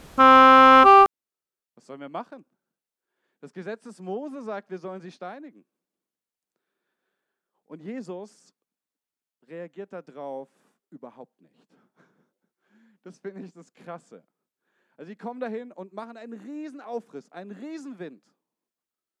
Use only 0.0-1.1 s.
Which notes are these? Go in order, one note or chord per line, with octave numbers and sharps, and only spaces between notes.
C4
G4